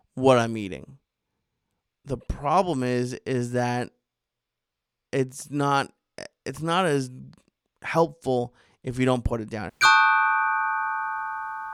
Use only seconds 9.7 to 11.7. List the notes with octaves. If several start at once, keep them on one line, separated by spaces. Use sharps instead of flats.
A5 C#6 D#6 F#6 G6 D7